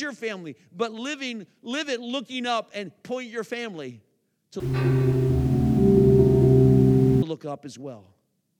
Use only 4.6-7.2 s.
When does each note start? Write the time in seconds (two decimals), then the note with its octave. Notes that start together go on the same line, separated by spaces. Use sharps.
4.62 C3
4.84 C3
5.07 C3
5.29 D2
5.52 D2
5.75 G3
5.96 C3
6.19 C3
6.41 C3
6.64 G3
6.86 D2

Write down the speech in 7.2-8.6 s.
look up as well.